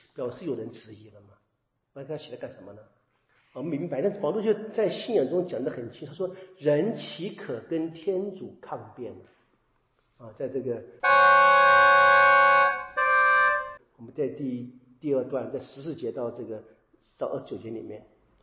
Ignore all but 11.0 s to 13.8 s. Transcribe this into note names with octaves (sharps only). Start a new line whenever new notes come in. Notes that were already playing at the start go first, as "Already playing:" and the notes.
C5 C#5 F#5 G#5
C5 D5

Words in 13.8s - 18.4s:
我们在第第二段，在十四节到这个到二十九节里面，